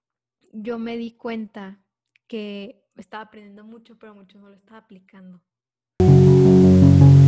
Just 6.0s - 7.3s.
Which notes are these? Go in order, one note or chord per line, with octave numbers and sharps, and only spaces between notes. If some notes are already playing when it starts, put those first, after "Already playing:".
Already playing: F#2 F#4
C#3
C#3
F#2
F#2
C#3
C#3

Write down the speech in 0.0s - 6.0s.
yo me di cuenta que estaba aprendiendo mucho, pero mucho no lo estaba aplicando.